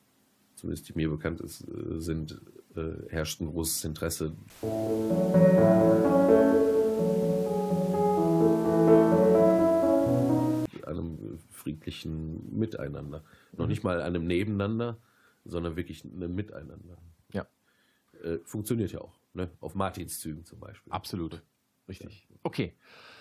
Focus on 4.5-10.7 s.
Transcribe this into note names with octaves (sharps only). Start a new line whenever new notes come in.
A2
A3
F#3
F#3
A2
F#3
C#4
A3
A3
A3
F#3
F#3
G#4
F#3
G#4
E3
A3
E3
A3
F#3
E4
E4
C#4
B2
D#4